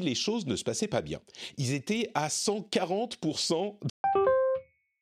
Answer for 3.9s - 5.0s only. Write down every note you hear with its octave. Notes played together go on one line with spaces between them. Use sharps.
G5
G4
C5